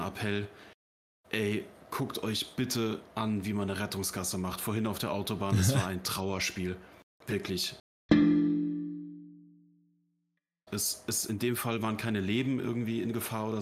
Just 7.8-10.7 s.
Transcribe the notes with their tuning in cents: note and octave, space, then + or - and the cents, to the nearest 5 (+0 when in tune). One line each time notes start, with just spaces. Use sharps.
F3 -40 A3 -20 D4 +0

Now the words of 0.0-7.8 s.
Appell. Ey, guckt euch bitte an, wie man eine Rettungsgasse macht. Vorhin auf der Autobahn, es war ein Trauerspiel. Wirklich.